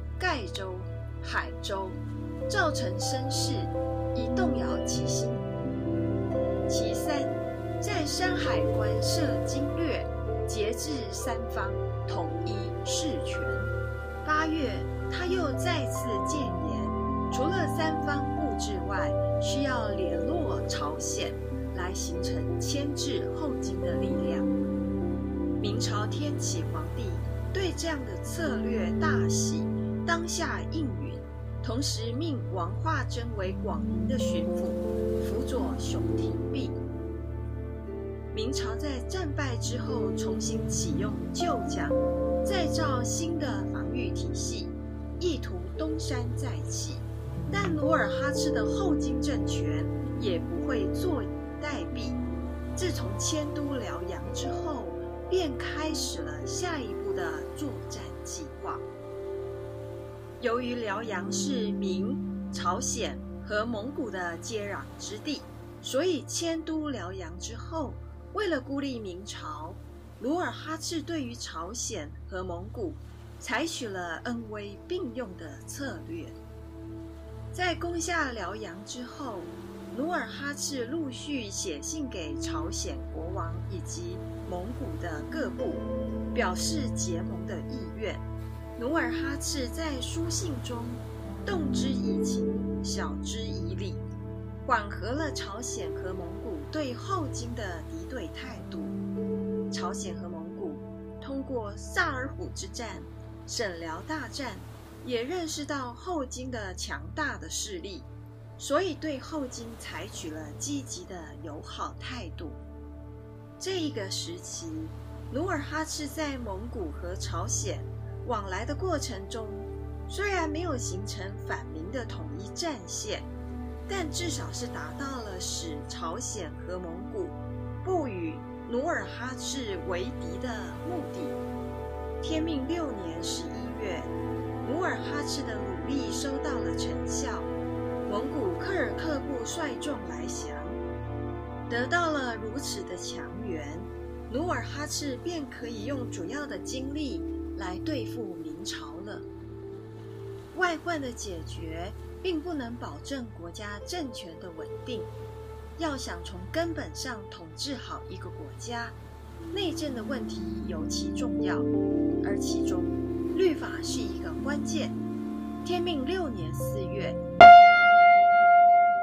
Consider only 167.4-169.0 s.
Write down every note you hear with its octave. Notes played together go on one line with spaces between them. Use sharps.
F5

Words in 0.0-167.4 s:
盖州、海州，造成声势，以动摇其心。其三，在山海关设经略，节制三方，统一事权。八月，他又再次谏言，除了三方布置外，需要联络朝鲜，来形成牵制后金的力量。明朝天启皇帝对这样的策略大喜，当下应允，同时命王化贞为广宁的巡抚，辅佐熊廷弼。明朝在战败之后重新启用旧将，再造新的防御体系，意图东山再起。但努尔哈赤的后金政权也不会坐以待毙。自从迁都辽阳之后，便开始了下一步的作战计划。由于辽阳是明、朝鲜和蒙古的接壤之地，所以迁都辽阳之后，为了孤立明朝，努尔哈赤对于朝鲜和蒙古采取了恩威并用的策略。在攻下辽阳之后，努尔哈赤陆续写信给朝鲜国王以及蒙古的各部，表示结盟的意愿。努尔哈赤在书信中动之以情，晓之以理，缓和了朝鲜和蒙古对后金的敌对态度。朝鲜和蒙古通过萨尔浒之战、沈辽大战，也认识到后金的强大的势力。所以对后金采取了积极的友好态度。这一个时期，努尔哈赤在蒙古和朝鲜往来的过程中，虽然没有形成反明的统一战线，但至少是达到了使朝鲜和蒙古不与努尔哈赤为敌的目的。天命六年十一月，努尔哈赤的努力收到了成效。蒙古科尔克部率众来降，得到了如此的强援，努尔哈赤便可以用主要的精力来对付明朝了。外患的解决并不能保证国家政权的稳定，要想从根本上统治好一个国家，内政的问题尤其重要，而其中律法是一个关键。天命六年四月，